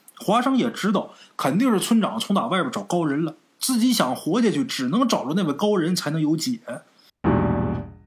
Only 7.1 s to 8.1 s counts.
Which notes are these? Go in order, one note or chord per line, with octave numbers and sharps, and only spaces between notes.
A#1 E2 G#2 B2 G3